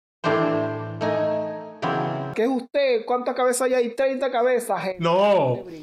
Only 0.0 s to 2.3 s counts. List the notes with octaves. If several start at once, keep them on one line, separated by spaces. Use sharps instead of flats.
A2 E3 A3 D4 G4 C5
A3 D#4 G#5
C#3 E3 F#3 B3 C4